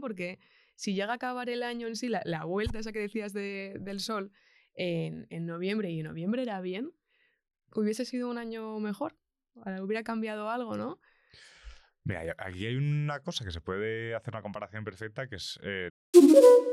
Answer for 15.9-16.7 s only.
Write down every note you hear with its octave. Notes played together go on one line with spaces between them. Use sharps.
F4
C#4
D#4
C#5
B4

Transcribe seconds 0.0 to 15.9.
Porque si llega a acabar el año en sí, la, la vuelta esa que decías de- del sol en, en noviembre y en noviembre era bien, hubiese sido un año mejor. Hubiera cambiado algo, ¿no? Mira, aquí hay una cosa que se puede hacer una comparación perfecta, que es eh,